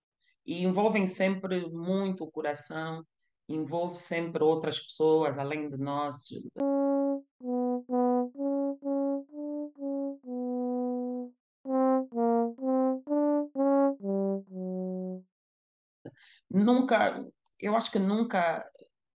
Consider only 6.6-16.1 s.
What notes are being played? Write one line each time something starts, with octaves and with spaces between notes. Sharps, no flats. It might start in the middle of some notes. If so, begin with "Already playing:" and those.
Already playing: C#4
B3
B3
C#4
C#4
D4
C#4
B3
C4
A#3
C4
D4
C#4
G3
F#3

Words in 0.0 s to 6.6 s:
e envolvem sempre muito o coração, envolve sempre outras pessoas além de nós.